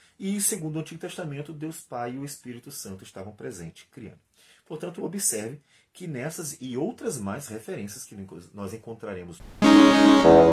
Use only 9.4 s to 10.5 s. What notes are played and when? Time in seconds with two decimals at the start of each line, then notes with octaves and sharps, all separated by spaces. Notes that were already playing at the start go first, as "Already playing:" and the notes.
9.62 G#3 C#4 D#4
10.24 E2